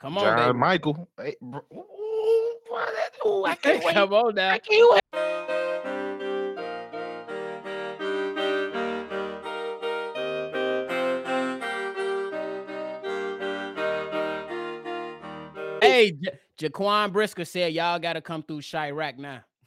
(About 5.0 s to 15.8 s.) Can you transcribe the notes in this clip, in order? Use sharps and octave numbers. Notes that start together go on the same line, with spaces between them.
F3 D#4 C5 D#5
F3 D#4 C5 D#5
G2 G3 C4 G4
G2 G3 C4 G4
A#2 F3 D#4 A#4 F5
A#2 F3 D#4 A#4 F5
D#3 G3 A#3
D#3 G3 A#3
G2 G3 D#4 G4
G2 G3 D#4 G4
D#2 D#3 G3 A#3
D#2 D#3 G3 A#3
G3 D#4 A#4 F5
G3 D#4 A#4 F5
D#2 D#3 C4 G4 D#5
D#2 D#3 C4 G4 D#5
C3 F3 C4
C3 F3 C4
G3 A#3 G4
G3 A#3 G4
C3 G3 D#4
C3 G3 D#4
G2 G3 A#3 G4
G2 G3 A#3 G4
D#2 D#3 G3 D#4
D#2 D#3 G3 D#4
D#3 A#3 F4
D#3 A#3 F4
D#2 D#3 G3
D#3 G3